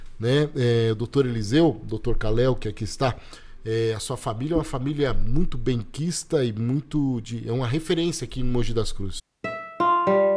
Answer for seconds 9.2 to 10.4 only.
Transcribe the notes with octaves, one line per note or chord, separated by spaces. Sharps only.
E5
F4
G3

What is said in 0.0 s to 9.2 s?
Né? É, doutor Eliseu, doutor Caléu, que aqui está, é, a sua família é uma família muito benquista e muito de, é uma referência aqui em Mogi das Cruzes.